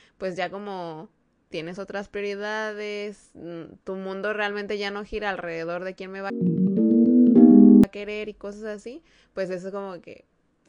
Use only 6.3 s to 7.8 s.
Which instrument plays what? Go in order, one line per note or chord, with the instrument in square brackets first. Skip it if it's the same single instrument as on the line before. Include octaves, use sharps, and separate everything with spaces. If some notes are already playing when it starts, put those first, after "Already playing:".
Already playing: [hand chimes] A#3 C#4 F#4 A#4
[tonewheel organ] F3
E3
F#3
G3
[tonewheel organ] A3 [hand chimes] E4 A4 D5
[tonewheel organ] A#3
B3
A3
[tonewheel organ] A#3 [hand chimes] B3 D#4 G4
[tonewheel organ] G#3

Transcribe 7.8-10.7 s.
a querer y cosas así, pues eso es como que,